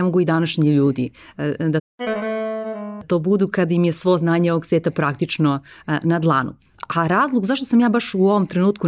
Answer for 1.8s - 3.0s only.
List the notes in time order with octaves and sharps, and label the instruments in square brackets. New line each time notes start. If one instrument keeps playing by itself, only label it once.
[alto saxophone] B3
A3
G#3
A3
A3
G#3